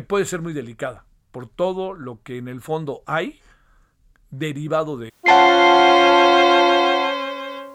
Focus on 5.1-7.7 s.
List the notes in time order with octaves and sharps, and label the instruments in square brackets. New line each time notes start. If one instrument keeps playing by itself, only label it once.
[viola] C#4 C5 [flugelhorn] F4 [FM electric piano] F#5 A5 C7